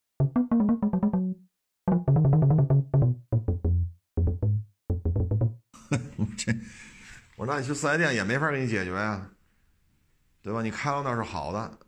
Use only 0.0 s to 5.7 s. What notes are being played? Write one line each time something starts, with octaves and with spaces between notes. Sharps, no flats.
C#3
B3
A#3
G#3
A#3
G#3
F#3
G#3
F#3
F#3
F3
C#3
D#3
C#3
D#3
C#3
D#3
C#3
C#3
C#3
B2
A#2
F#2
F2
F2
F#2
G#2
F#2
F2
G#2
F#2
G#2
A#2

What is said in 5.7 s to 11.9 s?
我这，我说那你去四 S 店也没法给你解决呀，对吧？你开到那是好的。